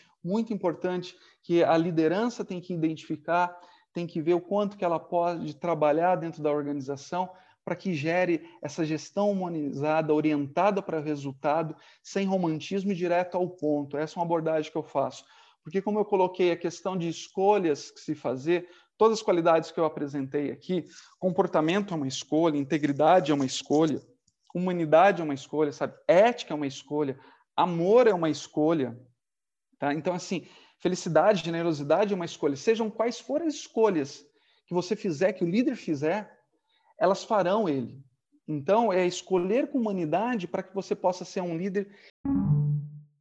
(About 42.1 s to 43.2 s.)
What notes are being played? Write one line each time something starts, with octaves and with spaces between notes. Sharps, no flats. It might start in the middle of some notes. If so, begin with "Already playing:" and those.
C#4
G3
D3